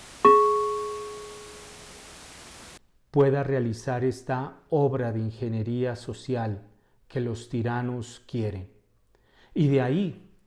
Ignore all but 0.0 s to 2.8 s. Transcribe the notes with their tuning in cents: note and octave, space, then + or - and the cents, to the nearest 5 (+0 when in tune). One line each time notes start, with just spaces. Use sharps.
G#4 +15 C#6 +0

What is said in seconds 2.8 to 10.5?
pueda realizar esta obra de ingeniería social que los tiranos quieren. Y de ahí